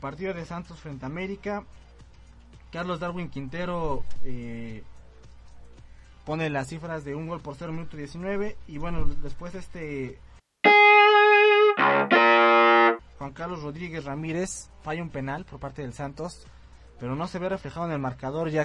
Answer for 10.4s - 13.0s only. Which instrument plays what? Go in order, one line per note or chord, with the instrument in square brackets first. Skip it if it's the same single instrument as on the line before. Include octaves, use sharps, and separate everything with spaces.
[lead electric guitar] G#4
C#2
F4 A#4